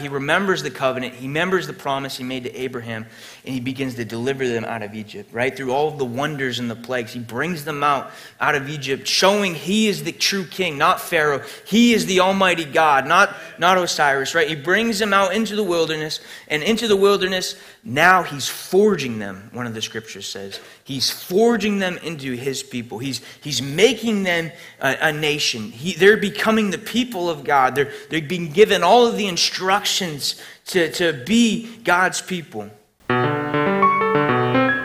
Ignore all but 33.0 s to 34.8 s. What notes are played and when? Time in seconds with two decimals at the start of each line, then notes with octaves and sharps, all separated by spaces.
33.09 B2
33.24 D3
33.54 D3
33.66 G3
33.82 C#6
34.01 A4
34.15 D3
34.29 B2
34.54 C4
34.69 G#6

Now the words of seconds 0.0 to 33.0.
He remembers the covenant. He remembers the promise He made to Abraham, and He begins to deliver them out of Egypt, right? Through all of the wonders and the plagues. He brings them out, out of Egypt, showing He is the true king, not Pharaoh. He is the Almighty God, not, not Osiris, right? He brings them out into the wilderness, and into the wilderness, now He's forging them, one of the scriptures says. He's forging them into his people. He's, he's making them a, a nation. He, they're becoming the people of God. They're, they're being given all of the instructions to, to be God's people.